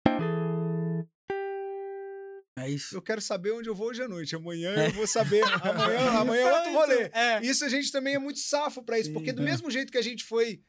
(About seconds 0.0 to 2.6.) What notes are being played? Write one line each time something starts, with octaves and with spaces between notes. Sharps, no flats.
A#3 D4 E4 C5 D#5 G5
E3 G#4 A4
G4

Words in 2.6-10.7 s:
É isso. Eu quero saber onde eu vou hoje à noite. Amanhã é. eu vou saber. amanhã, amanhã é outro rolê. É. Isso a gente também é muito safo para isso. Sim, porque do é. mesmo jeito que a gente foi.